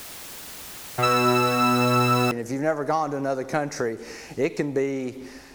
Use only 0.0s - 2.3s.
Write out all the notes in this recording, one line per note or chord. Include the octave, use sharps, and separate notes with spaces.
B2 E6